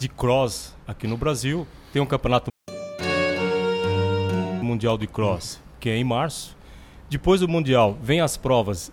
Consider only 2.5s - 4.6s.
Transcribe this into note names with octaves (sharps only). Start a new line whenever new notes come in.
D5
F2 D3 F#4 C#5
F#3 A#4
G2
F#3 E5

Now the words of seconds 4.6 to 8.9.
mundial de cross, que é em março. Depois do mundial, vem as provas